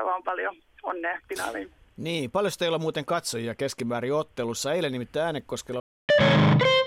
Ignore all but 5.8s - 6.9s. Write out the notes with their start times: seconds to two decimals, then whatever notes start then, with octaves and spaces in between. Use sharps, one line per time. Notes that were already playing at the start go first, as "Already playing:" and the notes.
6.10 D5
6.20 C3 D#3 G#3 C#5
6.61 B4
6.65 C5